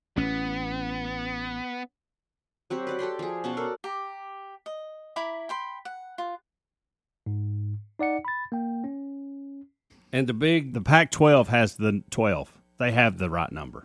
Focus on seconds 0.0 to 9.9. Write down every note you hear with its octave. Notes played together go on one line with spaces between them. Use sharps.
A1 B3 C#4
F#3 C4 F#4 G4
B4 D5 F#5
G4 A4 G5 C6
F3 G#4
B2 C#4 F#5 A5
A4 A#4 D5
G4 A#5
D#5
E4 A#5 B5 D6
G5 B5 C6
F#5
F4
G#2
D#4 D5 F#5 C#7
B5 A6
A#3 G5
C#4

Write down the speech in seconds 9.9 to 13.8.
and the Big The Pac-12 has the 12. They have the right number.